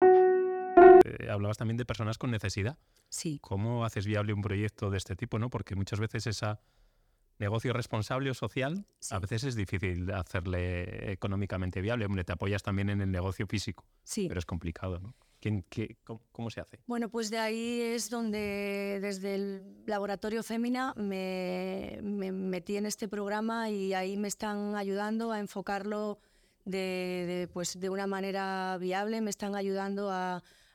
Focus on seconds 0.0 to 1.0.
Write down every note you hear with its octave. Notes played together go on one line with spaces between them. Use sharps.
F#4
F4
F#4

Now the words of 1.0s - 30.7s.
Eh, hablabas también de personas con necesidad. Sí. ¿Cómo haces viable un proyecto de este tipo, no? Porque muchas veces esa negocio responsable o social, a veces es difícil hacerle económicamente viable. Hombre, te apoyas también en el negocio físico, sí. pero es complicado, ¿no? ¿Quién, qué, cómo, se hace? Bueno, pues de ahí es donde desde el laboratorio Fémina me, metí en este programa y ahí me están ayudando a enfocarlo de, pues de una manera viable, me están ayudando a,